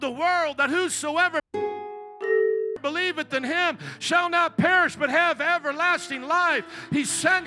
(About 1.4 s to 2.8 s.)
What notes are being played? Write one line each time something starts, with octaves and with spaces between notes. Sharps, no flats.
F#4 G#4
G4 A4 A#6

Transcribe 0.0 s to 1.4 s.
the world that whosoever